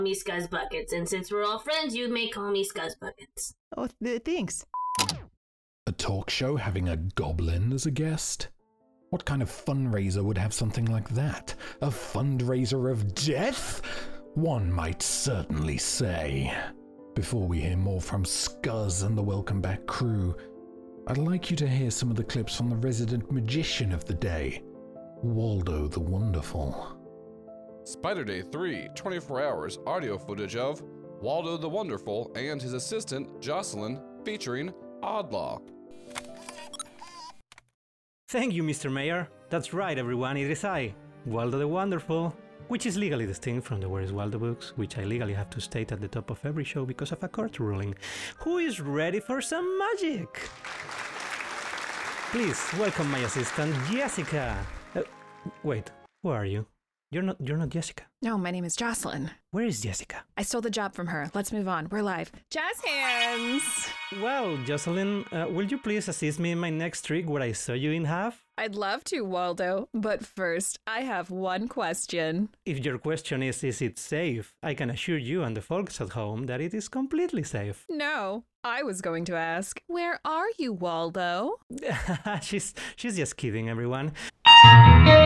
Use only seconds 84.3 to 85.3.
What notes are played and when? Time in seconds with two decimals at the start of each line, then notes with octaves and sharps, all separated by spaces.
84.46 A#5
84.64 A#2
84.86 E2
85.06 D#4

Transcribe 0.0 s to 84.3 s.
me Scuzz Buckets, and since we're all friends, you may call me Scuzz Buckets. Oh, th- thanks. A talk show having a goblin as a guest? What kind of fundraiser would have something like that? A fundraiser of death? One might certainly say. Before we hear more from Scuzz and the Welcome Back crew, I'd like you to hear some of the clips from the resident magician of the day, Waldo the Wonderful. Spider Day 3 24 hours audio footage of Waldo the Wonderful and his assistant Jocelyn featuring Oddlaw. Thank you, Mr. Mayor. That's right, everyone, it is I, Waldo the Wonderful, which is legally distinct from the Where's Waldo books, which I legally have to state at the top of every show because of a court ruling. Who is ready for some magic? Please welcome my assistant, Jessica. Wait, who are you? You're not. You're not Jessica. No, my name is Jocelyn. Where is Jessica? I stole the job from her. Let's move on. We're live. Jazz hands! Well, Jocelyn, uh, will you please assist me in my next trick where I saw you in half? I'd love to, Waldo, but first, I have one question. If your question is, is it safe? I can assure you and the folks at home that it is completely safe. No, I was going to ask, where are you, Waldo? she's, she's just kidding, everyone.